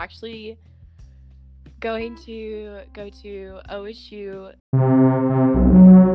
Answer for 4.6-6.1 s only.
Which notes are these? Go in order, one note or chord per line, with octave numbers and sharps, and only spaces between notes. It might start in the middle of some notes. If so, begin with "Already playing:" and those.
C3
C3
B1
F#3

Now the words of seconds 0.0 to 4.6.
actually going to go to OSU,